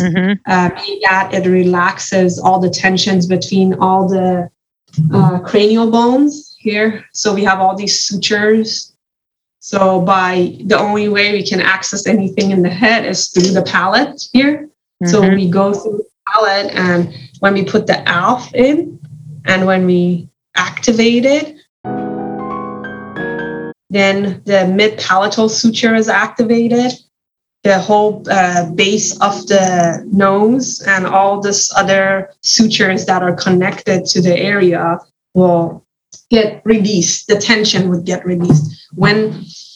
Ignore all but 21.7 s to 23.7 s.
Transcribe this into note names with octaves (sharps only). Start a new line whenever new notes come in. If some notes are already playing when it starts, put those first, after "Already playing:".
C3 E3 G#3 B3 F#5
G5
C6
C#6
G6
D#3 F#3 A#3 G#6
G6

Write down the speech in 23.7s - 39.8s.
then the mid palatal suture is activated the whole uh, base of the nose and all this other sutures that are connected to the area will get released the tension would get released when